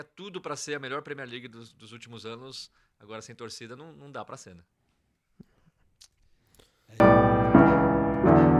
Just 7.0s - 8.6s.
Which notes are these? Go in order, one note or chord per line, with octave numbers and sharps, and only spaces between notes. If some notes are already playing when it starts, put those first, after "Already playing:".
Already playing: B1 A2 G3 D5
C#2 C#3 E3
E2 D3 F#3